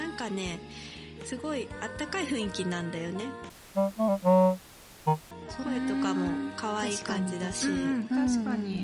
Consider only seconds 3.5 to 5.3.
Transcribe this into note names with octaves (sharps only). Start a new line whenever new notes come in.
G3
A3
G3
F#3
D#3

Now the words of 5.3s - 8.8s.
声とかも可愛い感じだし。うん、確かうに。